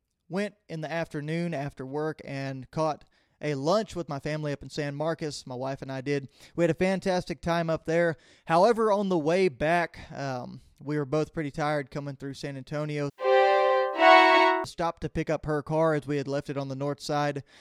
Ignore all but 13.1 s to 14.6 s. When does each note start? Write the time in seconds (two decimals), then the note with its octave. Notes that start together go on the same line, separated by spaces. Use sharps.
13.23 G4 C5 D5
13.98 E4 F#4 E5 F#5 A#5 C#6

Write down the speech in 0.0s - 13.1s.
went in the afternoon after work and caught a lunch with my family up in San Marcos. My wife and I did. We had a fantastic time up there. However, on the way back, um, we were both pretty tired coming through San Antonio.